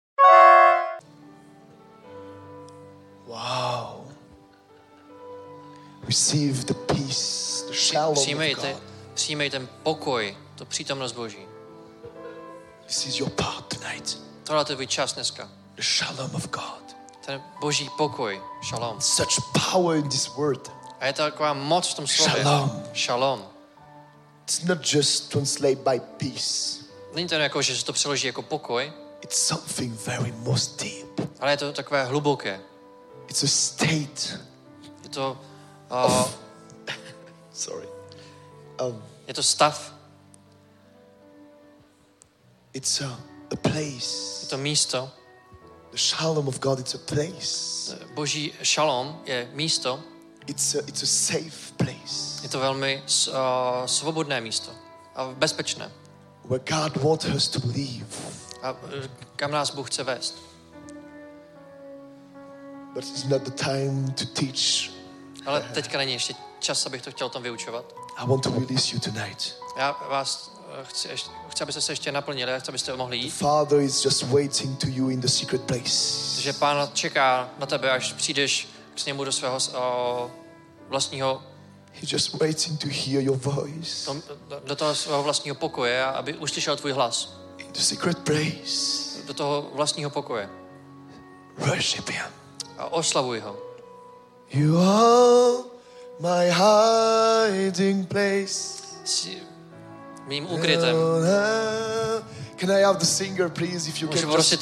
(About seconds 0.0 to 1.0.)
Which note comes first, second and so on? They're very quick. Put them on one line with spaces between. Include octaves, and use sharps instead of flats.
C#5 F#5 E5 F4 D#5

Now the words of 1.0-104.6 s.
Wow. Receive the peace, the shalom of Přijmejte, God. přijmej ten pokoj, tu přítomnost Boží. This is your part Tohle je tvůj čas dneska. The shalom of God. Ten boží pokoj, šalom. Such power in this word. A je to taková moc v tom slově. Shalom. Šalom. It's not just translated by peace. není to jako, že se to přeloží jako pokoj, It's something very most deep. ale je to takové hluboké. It's a state. Je to, uh, Sorry. Um, je to stav, it's a, a place. je to místo. The shalom of God, it's a place. Boží šalom je místo, It's a, it's a safe place je to velmi uh, svobodné místo a bezpečné. where God wants us to live. A uh, kam nás Bůh chce vést. But it's not the time to teach. Ale teďka není ještě čas, abych to chtěl o tom vyučovat. I want to release you tonight. Já vás chci, ještě, chci abyste se ještě naplnili, chci, abyste mohli jít. Father is just waiting to you in the secret place. Že pán čeká na tebe, až přijdeš k němu do svého uh, vlastního, He's just waiting to hear your voice do, do toho svého vlastního pokoje, a aby uslyšel tvůj hlas. in the secret place. Do toho vlastního pokoje. Worship Him. A oslavuj ho. You are my hiding place. Mým ukrytem. Can I have the singer, please, if you Můžu can just...